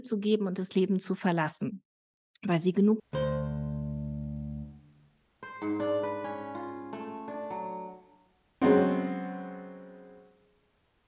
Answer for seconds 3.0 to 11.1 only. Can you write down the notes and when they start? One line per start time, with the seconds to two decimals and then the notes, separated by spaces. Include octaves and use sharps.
3.13 D2 C5
5.43 C5
5.62 G#2
5.80 D4
6.03 B4
6.24 C#4
6.55 F4
6.93 A3
7.28 D4
7.50 F#3
8.62 C#3 F#3 G#3 B3 C4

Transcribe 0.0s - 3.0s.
zu geben und das Leben zu verlassen, weil sie genug